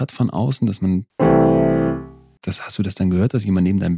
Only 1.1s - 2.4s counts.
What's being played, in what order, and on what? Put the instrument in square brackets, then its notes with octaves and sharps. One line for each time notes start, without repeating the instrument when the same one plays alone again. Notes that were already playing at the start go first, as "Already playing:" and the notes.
[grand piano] C2 C3 E3 A3 C4